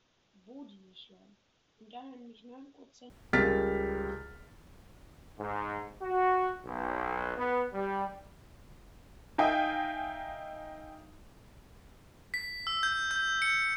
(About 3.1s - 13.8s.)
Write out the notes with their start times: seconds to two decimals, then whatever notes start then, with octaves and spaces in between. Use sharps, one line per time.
3.33 C#2 G3 A#4 F6 A6 B6
5.38 G#2
6.02 F#4
6.66 B1
7.38 B3
7.73 G3
9.38 D#4 E5 F5 G5 G#5 D#6
12.34 B6
12.67 E6
12.83 G6
13.11 G6
13.42 C#7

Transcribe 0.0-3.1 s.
wo die mich hören. Und da hören mich 9%,